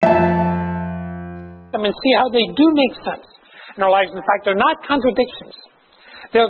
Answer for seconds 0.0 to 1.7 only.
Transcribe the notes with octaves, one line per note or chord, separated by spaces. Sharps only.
F2 E5 A5